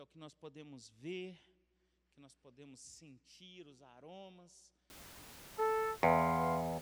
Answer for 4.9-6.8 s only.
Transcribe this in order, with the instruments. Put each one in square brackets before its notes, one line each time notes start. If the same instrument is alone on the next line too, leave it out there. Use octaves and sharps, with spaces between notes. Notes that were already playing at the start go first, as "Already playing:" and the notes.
[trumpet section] A4
[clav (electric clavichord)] E2 [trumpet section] B4 F5 C6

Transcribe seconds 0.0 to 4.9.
o que nós podemos ver, que nós podemos sentir os aromas,